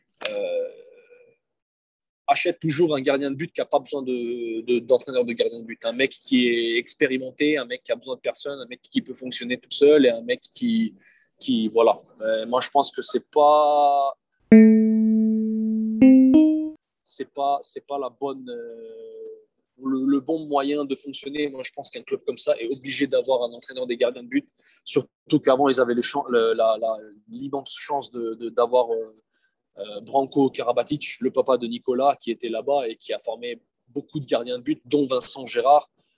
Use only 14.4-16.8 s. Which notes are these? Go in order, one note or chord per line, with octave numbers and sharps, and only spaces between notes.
A3
C4
D#4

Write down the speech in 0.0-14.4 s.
euh, achète toujours un gardien de but qui n'a pas besoin d'entraîneur de, de, gardien de but. Un mec qui est expérimenté, un mec qui a besoin de personne, un mec qui peut fonctionner tout seul et un mec qui, qui voilà. Euh, moi, je pense que pas,